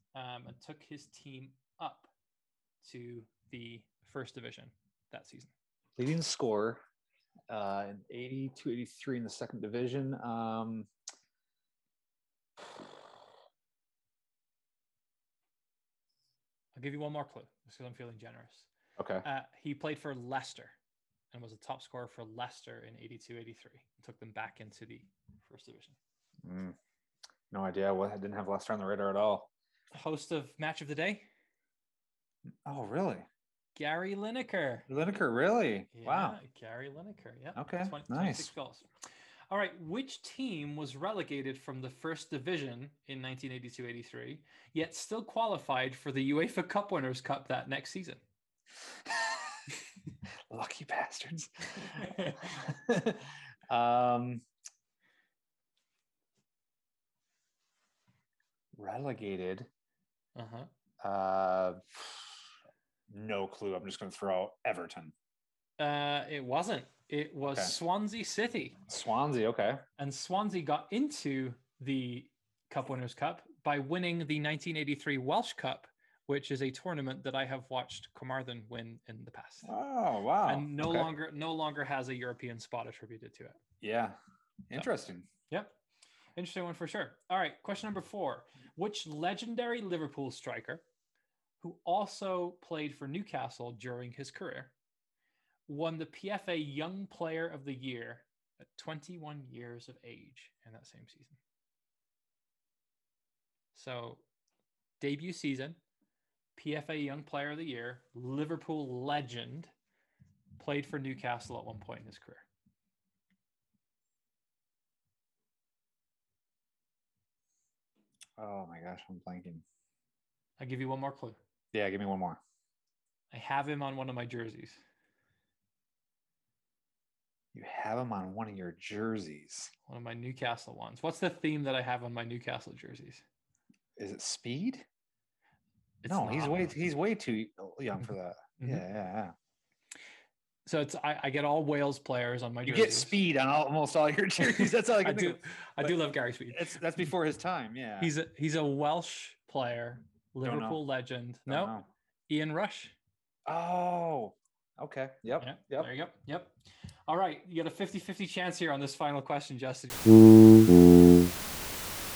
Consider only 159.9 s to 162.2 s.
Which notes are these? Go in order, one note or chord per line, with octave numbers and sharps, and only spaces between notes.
A2
F2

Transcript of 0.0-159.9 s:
um, and took his team up to the first division that season? Leading score uh, in 82 83 in the second division. Um, I'll give you one more clue because I'm feeling generous. okay. Uh, he played for Leicester and was a top scorer for Leicester in 82 83 and took them back into the first division. Mm, no idea. What I didn't have Leicester on the radar at all. Host of Match of the Day, Oh, really? Gary Lineker. Lineker, really? Yeah, Wow. Gary Lineker. Yeah. Okay, 20 nice. 26 goals. All right. Which team was relegated from the first division in 1982 83, yet still qualified for the UEFA Cup Winners' Cup that next season? Lucky bastards. um, relegated. Uh huh. No clue. I'm just going to throw out Everton. Uh, it wasn't. It was Okay. Swansea City. Swansea. Okay. And Swansea got into the Cup Winners' Cup by winning the 1983 Welsh Cup, which is a tournament that I have watched Carmarthen win in the past. Oh wow. and no Okay. longer no longer has a European spot attributed to it. Yeah. Interesting. Yep. Interesting one for sure. All right, question number 4. Which legendary Liverpool striker who also played for Newcastle during his career won the PFA Young Player of the Year at 21 years of age in that same season? So, debut season, PFA Young Player of the Year, Liverpool legend, played for Newcastle at one point in his career. Oh my gosh, I'm blanking. I'll give you one more clue. Yeah, give me one more. I have him on one of my jerseys. You have him on one of your jerseys. One of my Newcastle ones. What's the theme that I have on my Newcastle jerseys? Is it Speed? It's no, he's way he's way too young for that. Mhm. Yeah, yeah, yeah. So it's I, I get all Wales players on my You jerseys. get Speed on all, almost all your jerseys. That's all I I can do. of. I do love Gary Speed. It's that's before his time. Yeah. He's a he's a Welsh player. Liverpool legend. Don't No, know. Ian Rush. Oh. Okay. Yep. Yeah, Yep. There you go. Yep. All right. You got a 50-50 chance here on this final question, Justin.